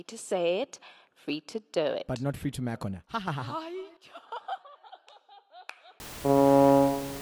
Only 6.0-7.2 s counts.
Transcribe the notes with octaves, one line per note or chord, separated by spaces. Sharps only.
C#3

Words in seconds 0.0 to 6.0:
to say it, free to do it. But not free to mac on her. Ha ha ha.